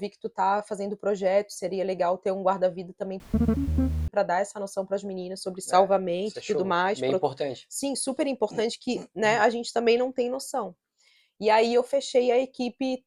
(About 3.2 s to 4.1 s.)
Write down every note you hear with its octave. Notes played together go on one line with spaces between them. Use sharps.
D#2 A3
A#3
A3
C#4
D#2
C4